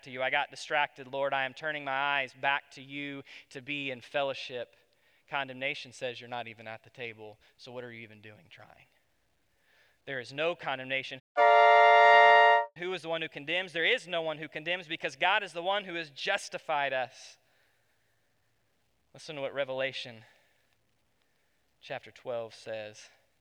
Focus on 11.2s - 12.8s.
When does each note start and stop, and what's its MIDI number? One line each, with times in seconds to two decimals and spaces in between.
11.39 12.59 69
11.39 12.59 74
11.39 12.59 77
11.39 12.59 82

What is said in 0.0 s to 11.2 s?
to you. I got distracted, Lord. I am turning my eyes back to you to be in fellowship Condemnation says you're not even at the table, so what are you even doing trying? There is no condemnation.